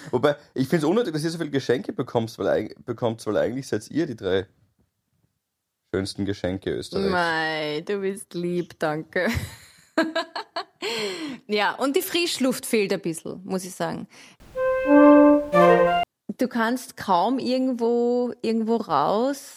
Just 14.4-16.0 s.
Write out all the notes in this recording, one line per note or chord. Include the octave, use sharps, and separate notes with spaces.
C5
D4
F3 D5
C5
A#4
C5
F5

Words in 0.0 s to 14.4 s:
Wobei, ich finde es unnötig, dass ihr so viele Geschenke bekommst, weil, bekommt, weil eigentlich seid ihr die drei schönsten Geschenke Österreichs. Mei, du bist lieb, danke. ja, und die Frischluft fehlt ein bisschen, muss ich sagen.